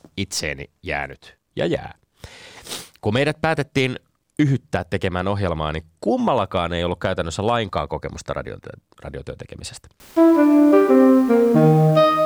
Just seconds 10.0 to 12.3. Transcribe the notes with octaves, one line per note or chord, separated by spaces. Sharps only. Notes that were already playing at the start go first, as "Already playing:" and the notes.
E4
D4
G4
C4
A#3
D#3
D#5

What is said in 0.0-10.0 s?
itseeni jäänyt ja jää. Kun meidät päätettiin yhyttää tekemään ohjelmaa, niin kummallakaan ei ollut käytännössä lainkaan kokemusta radiotyön, radiotyön tekemisestä.